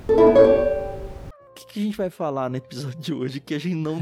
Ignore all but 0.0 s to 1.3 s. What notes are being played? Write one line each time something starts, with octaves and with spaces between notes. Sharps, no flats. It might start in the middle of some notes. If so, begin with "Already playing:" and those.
A4
E4
B3
C#5
G4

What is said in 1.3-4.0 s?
O que, que a gente vai falar no episódio de hoje que a gente não